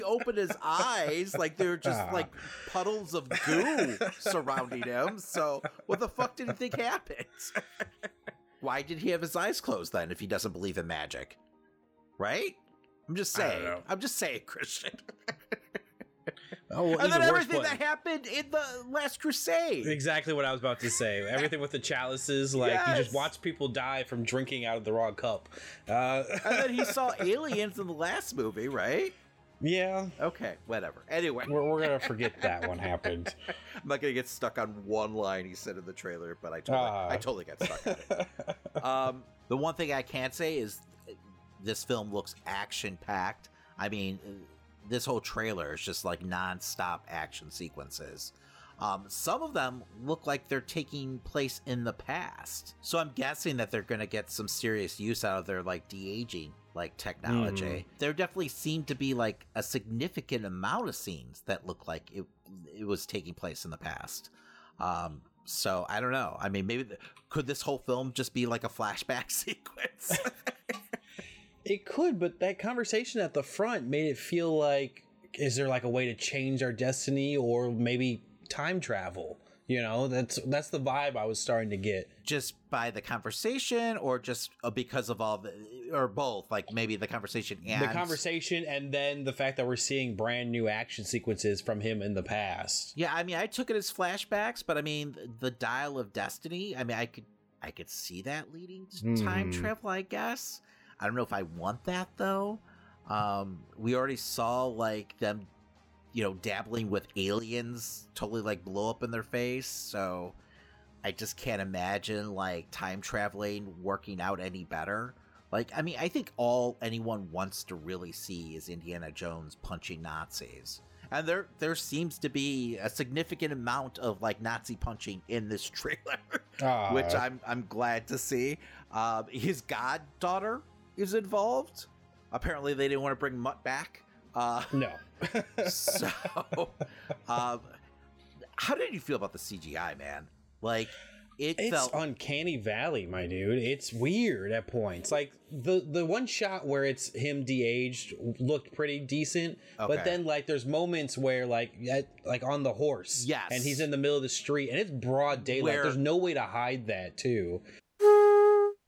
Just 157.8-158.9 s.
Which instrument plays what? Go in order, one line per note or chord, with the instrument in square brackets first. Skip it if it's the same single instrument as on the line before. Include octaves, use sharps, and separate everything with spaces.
[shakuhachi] G#4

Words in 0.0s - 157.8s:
opened his eyes, like they were just like puddles of goo surrounding him. So what the fuck did he think happened? Why did he have his eyes closed then if he doesn't believe in magic? Right? I'm just saying. I'm just saying, Christian. oh, and then everything that happened in the Last Crusade. Exactly what I was about to say. Everything with the chalices, like you just watch people die from drinking out of the wrong cup. Uh, and then he saw aliens in the last movie, right? yeah, Okay, whatever. Anyway, we're, we're gonna forget that one happened. I'm not gonna get stuck on one line he said in the trailer, but I totally, Ah. I totally got stuck on it. um, the one thing I can't say is this film looks action packed. I mean, this whole trailer is just like non-stop action sequences. Um, some of them look like they're taking place in the past, so I'm guessing that they're going to get some serious use out of their like de aging like technology. There definitely seemed to be like a significant amount of scenes that look like it it was taking place in the past. Um, so I don't know. I mean, maybe th- could this whole film just be like a flashback sequence? It could, but that conversation at the front made it feel like is there like a way to change our destiny or maybe time travel? You know, that's that's the vibe I was starting to get. just by the conversation, or just uh, because of all the, or both? Like maybe the conversation and The conversation and then the fact that we're seeing brand new action sequences from him in the past. Yeah, I mean, I took it as flashbacks, but I mean, the dial of destiny. I mean, I could, I could see that leading to time Hmm. travel. I guess. I don't know if I want that though. Um, we already saw like them, you know, dabbling with aliens, totally like blow up in their face. So, I just can't imagine like time traveling working out any better. Like, I mean, I think all anyone wants to really see is Indiana Jones punching Nazis. And there there seems to be a significant amount of like Nazi punching in this trailer, Ah. which I'm I'm glad to see. Um, his goddaughter is involved. Apparently, they didn't want to bring Mutt back. Uh, no. so, um, how did you feel about the CGI, man? Like, it It's felt uncanny valley, my dude. It's weird at points. Like the the one shot where it's him de-aged looked pretty decent, Okay. but then like there's moments where like at, like on the horse, Yes. and he's in the middle of the street and it's broad daylight. Where- there's no way to hide that too.